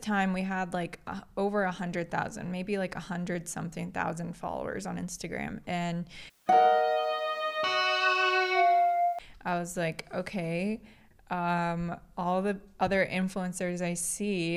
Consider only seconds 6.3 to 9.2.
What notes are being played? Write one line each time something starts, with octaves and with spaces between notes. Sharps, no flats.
A#4 D#5 F#5
F#4
F5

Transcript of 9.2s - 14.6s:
i was like okay um, all the other influencers i see